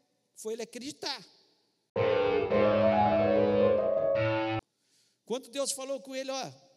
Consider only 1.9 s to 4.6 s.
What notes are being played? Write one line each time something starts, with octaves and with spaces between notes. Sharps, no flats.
G2 A#4 C5
A4 B4
G#4 A#4
G4 A4
G#2 C5 D5
C#5 D#5
D5 E5
F#5 G#5
D5 E5
B4 C#5
A4 B4
B4 C#5
C5 D5
C#5 D#5
C#5 D#5
A2